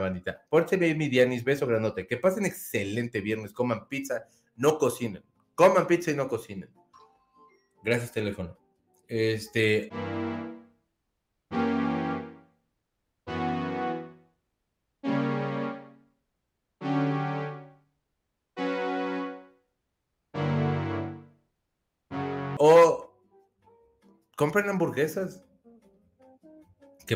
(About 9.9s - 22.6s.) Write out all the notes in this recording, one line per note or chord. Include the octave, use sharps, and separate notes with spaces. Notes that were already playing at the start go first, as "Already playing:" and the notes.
Already playing: G2 E3 A#3 E4
F#2 E3 A#3 C#4 G4
F#2 E3 B3 F#4
C#3 G3 A#3 C#4
D3 F#3 C#4 G4
F#3 C#4 F#4 B4
G2 D3 F#3 A#3 E4
F#2 C#3 F#3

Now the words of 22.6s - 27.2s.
o compren hamburguesas. Que